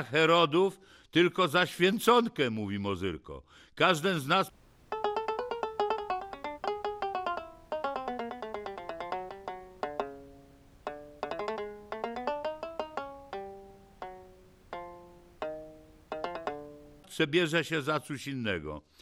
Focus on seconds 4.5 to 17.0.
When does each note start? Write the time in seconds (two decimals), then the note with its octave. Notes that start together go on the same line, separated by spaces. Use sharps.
4.92 A4
5.04 G#4
5.16 A4
5.28 A4
5.39 B4
5.51 A#4
5.63 A4
5.80 G#4
5.90 A4
5.98 G#4
6.10 F#4
6.21 G4
6.33 C#4
6.44 D4
6.64 G4
6.67 G#4
6.84 G#4
7.02 G4
7.15 F#4
7.26 F4
7.37 E4
7.72 D#4
7.84 C#4
7.96 C4
8.08 B3
8.19 A#3
8.31 B3
8.42 A3
8.54 G#3
8.66 G3
8.78 F3
8.89 E3
9.00 F3
9.12 F#3
9.31 G3
9.48 F#3
9.83 D3
10.00 C#3
10.87 D3
11.23 D3
11.31 E3
11.39 G#3
11.48 A3
11.58 G#3
11.92 A3
12.04 A#3
12.16 B3
12.27 D4
12.45 D#4
12.63 E4
12.79 D#4
12.97 C#4
13.33 G3
14.02 F#3
14.73 F3
15.42 D#3
16.12 D#3
16.24 F3
16.35 E3
16.47 D3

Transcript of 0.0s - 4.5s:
Herodów, tylko za święconkę, mówi Mozyrko. Każdy z nas